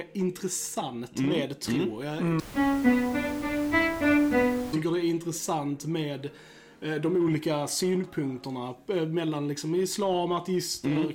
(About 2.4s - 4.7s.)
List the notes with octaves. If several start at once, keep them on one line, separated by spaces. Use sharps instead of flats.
C#4
B3
D4
D4
E4
D4
B3